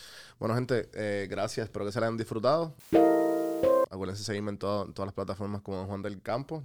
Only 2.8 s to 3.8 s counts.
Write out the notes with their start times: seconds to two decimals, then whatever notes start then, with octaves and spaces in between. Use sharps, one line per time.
2.93 E4 G4 A4 A#4 D#5 F5
3.63 C5 C#5